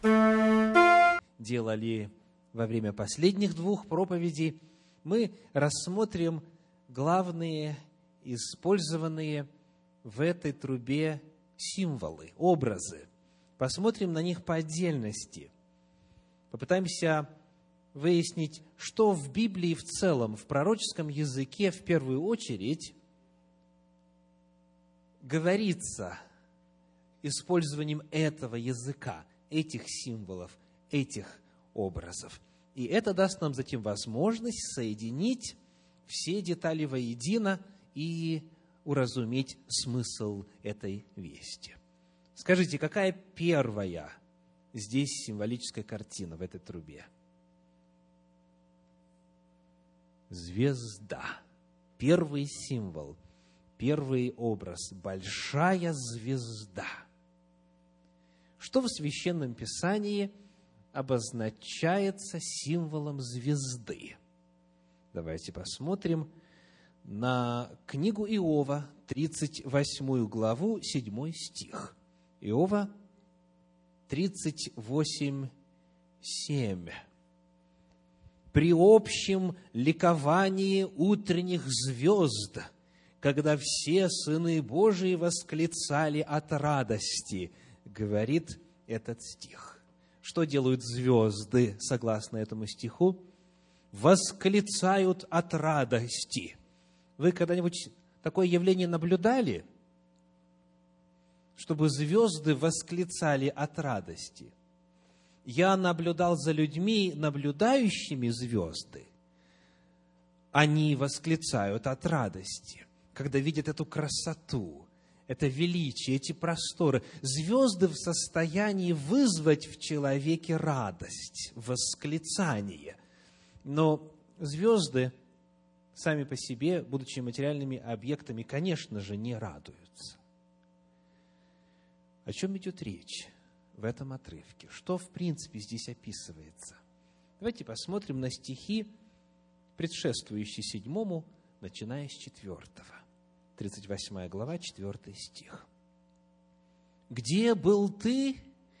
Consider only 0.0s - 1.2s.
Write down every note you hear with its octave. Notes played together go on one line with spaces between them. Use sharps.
A3
F4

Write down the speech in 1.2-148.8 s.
делали во время последних двух проповедей, мы рассмотрим главные использованные в этой трубе символы, образы. Посмотрим на них по отдельности. Попытаемся выяснить, что в Библии в целом, в пророческом языке в первую очередь говорится использованием этого языка, этих символов, этих образов. И это даст нам затем возможность соединить все детали воедино и уразуметь смысл этой вести. Скажите, какая первая здесь символическая картина в этой трубе? Звезда. Первый символ, первый образ. Большая звезда. Что в Священном Писании обозначается символом звезды? Давайте посмотрим– на книгу Иова, 38 главу, 7 стих. Иова 38, 7. «При общем ликовании утренних звезд, когда все сыны Божии восклицали от радости», говорит этот стих. Что делают звезды, согласно этому стиху? Восклицают от радости– вы когда-нибудь такое явление наблюдали? Чтобы звезды восклицали от радости. Я наблюдал за людьми, наблюдающими звезды. Они восклицают от радости, когда видят эту красоту, это величие, эти просторы. Звезды в состоянии вызвать в человеке радость, восклицание. Но звезды сами по себе, будучи материальными объектами, конечно же, не радуются. О чем идет речь в этом отрывке? Что, в принципе, здесь описывается? Давайте посмотрим на стихи, предшествующие седьмому, начиная с четвертого. 38 глава, 4 стих. «Где был ты,